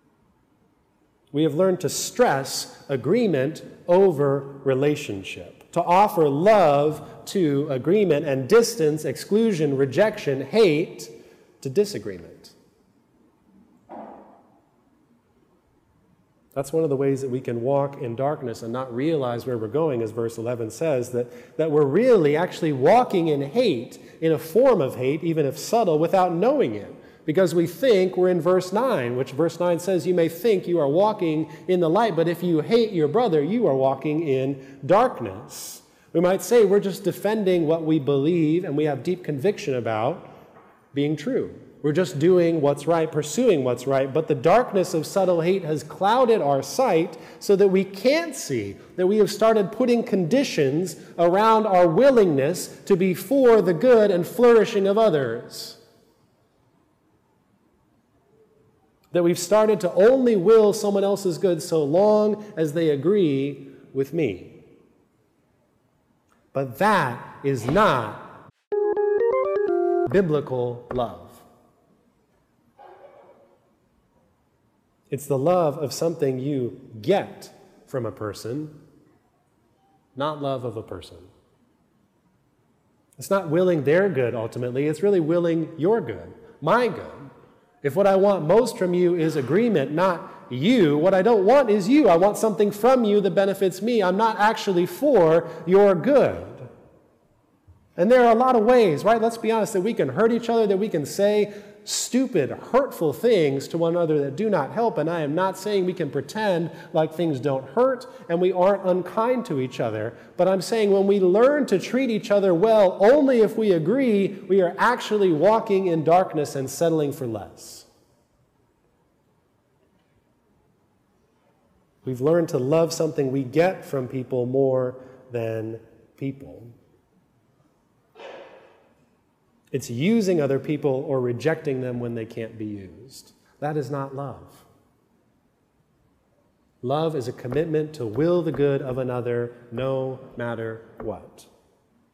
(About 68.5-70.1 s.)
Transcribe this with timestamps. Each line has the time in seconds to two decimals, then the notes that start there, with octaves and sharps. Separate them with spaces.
68.72 G4 G#4
68.84 F4
68.95 G4 G#4
69.20 A#4
69.33 C5
69.45 D5
69.56 G#4
69.68 F4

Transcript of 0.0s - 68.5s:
We have learned to stress agreement over relationship, to offer love to agreement and distance, exclusion, rejection, hate to disagreement. That's one of the ways that we can walk in darkness and not realize where we're going, as verse 11 says, that, that we're really actually walking in hate, in a form of hate, even if subtle, without knowing it. Because we think we're in verse 9, which verse 9 says, You may think you are walking in the light, but if you hate your brother, you are walking in darkness. We might say we're just defending what we believe and we have deep conviction about being true. We're just doing what's right, pursuing what's right, but the darkness of subtle hate has clouded our sight so that we can't see that we have started putting conditions around our willingness to be for the good and flourishing of others. That we've started to only will someone else's good so long as they agree with me. But that is not